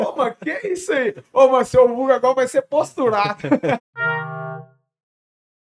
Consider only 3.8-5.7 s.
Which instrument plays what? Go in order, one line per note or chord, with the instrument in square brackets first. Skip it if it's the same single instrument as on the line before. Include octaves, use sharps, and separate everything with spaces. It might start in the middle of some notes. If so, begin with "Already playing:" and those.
[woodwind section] C3 D#3 A#4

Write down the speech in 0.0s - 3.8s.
Ô, mano, que isso aí? Ô, mano, seu vulgo agora vai ser posturado.